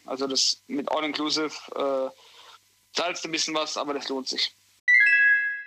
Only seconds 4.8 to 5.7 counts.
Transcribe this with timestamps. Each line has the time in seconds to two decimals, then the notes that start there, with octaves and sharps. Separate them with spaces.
4.88 B6
4.94 C7
5.00 G#6
5.06 E7
5.12 G#6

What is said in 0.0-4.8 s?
Also das mit All-Inclusive äh, zahlst du ein bisschen was, aber das lohnt sich.